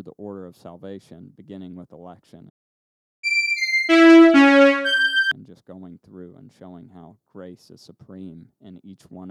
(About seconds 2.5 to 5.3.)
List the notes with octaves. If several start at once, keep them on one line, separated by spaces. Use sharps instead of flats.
D7
C7
E4
C#4
G6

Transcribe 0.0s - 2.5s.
the order of salvation, beginning with election